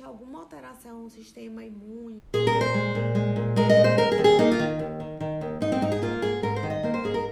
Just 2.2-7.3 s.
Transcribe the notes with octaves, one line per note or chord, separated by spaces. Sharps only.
A#2 G#4
A#4
A#2
C5
G#3
A#2
G#3
A#2
G#3 A#4
D#5
A#2
C5
D#2 A#4
G#4
D#2
G#4
A#3 D#4
F4
D#3
D#2
D#3
D#3
D#2
G#2 D#4
C4
G#2 D#4
G#4
A#3 F4
G#2 G#4
G#2 A#4
C5
D#3
D#5
A#3 C5
C5
G#2 G#4
A#4